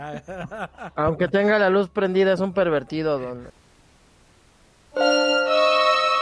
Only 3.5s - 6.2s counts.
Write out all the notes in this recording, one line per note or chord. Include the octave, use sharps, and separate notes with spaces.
D4 C5 F5 F6
D#5 C#6 E6